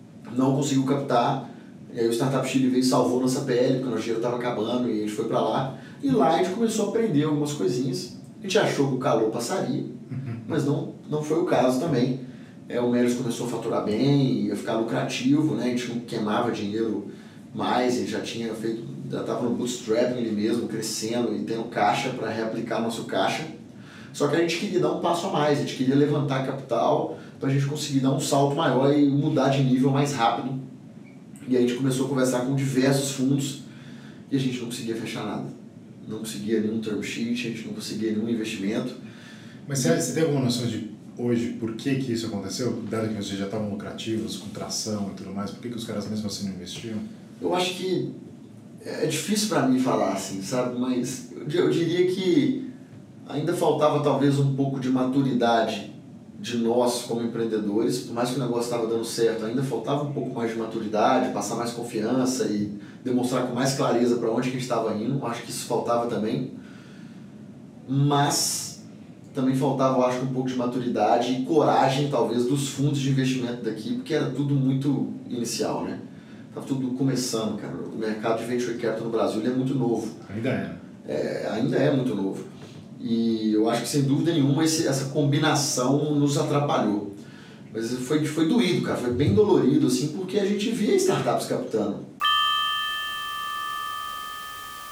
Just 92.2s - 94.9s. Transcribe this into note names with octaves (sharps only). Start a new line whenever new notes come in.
D6 D#6 A6 G7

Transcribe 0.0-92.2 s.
não conseguiu captar. E aí o Startup Chile veio e salvou nossa pele, quando o dinheiro estava acabando, e a gente foi para lá. E lá a gente começou a aprender algumas coisinhas. A gente achou que o calor passaria, uhum. mas não, não foi o caso também. É, o Meros começou a faturar bem, ia ficar lucrativo, né? a gente não queimava dinheiro mais, gente já tinha feito já estava no bootstrapping ele mesmo, crescendo e tendo caixa para reaplicar nosso caixa. Só que a gente queria dar um passo a mais, a gente queria levantar capital para a gente conseguir dar um salto maior e mudar de nível mais rápido. E a gente começou a conversar com diversos fundos e a gente não conseguia fechar nada. Não conseguia nenhum term sheet, a gente não conseguia nenhum investimento. Mas você, você tem alguma noção de hoje por que, que isso aconteceu? Dado que vocês já estavam lucrativos, com tração e tudo mais, por que, que os caras mesmo assim não investiam? Eu acho que é difícil para mim falar assim, sabe? Mas eu, diria que ainda faltava talvez um pouco de maturidade de nós como empreendedores, por mais que o negócio estava dando certo, ainda faltava um pouco mais de maturidade, passar mais confiança e demonstrar com mais clareza para onde que a gente estava indo. Acho que isso faltava também. Mas também faltava, eu acho, um pouco de maturidade e coragem, talvez, dos fundos de investimento daqui, porque era tudo muito inicial, né? Tá tudo começando, cara. O mercado de venture capital no Brasil é muito novo. Ainda é. é. Ainda é muito novo. E eu acho que, sem dúvida nenhuma, esse, essa combinação nos atrapalhou. Mas foi, foi doído, cara. Foi bem dolorido, assim, porque a gente via startups captando.